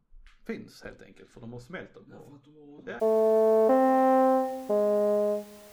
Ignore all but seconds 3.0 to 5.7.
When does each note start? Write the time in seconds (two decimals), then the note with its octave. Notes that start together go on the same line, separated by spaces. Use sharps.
3.02 A3
3.69 C4
4.70 G#3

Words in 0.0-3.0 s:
finns helt enkelt för de har smält dem. De har...